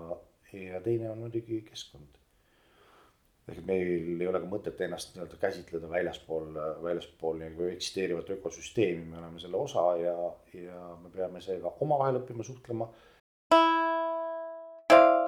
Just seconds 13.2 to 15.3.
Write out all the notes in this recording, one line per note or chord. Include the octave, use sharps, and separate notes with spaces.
E4
E4 C5 D5 F5